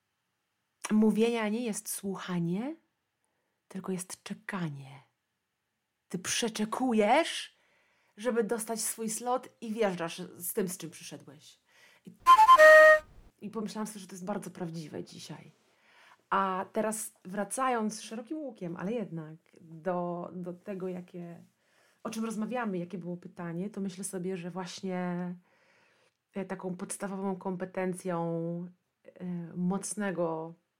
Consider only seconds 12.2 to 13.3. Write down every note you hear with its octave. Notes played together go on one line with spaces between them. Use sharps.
C6
A5
C6
D#5